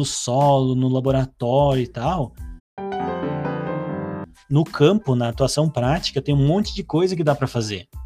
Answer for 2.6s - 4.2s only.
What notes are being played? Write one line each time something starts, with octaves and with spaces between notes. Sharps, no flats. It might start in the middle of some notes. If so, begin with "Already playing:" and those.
G3 G5
F#5
F2
C5
D3
F2 B4
D#3 C5
G2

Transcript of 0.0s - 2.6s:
solo no laboratório e tal,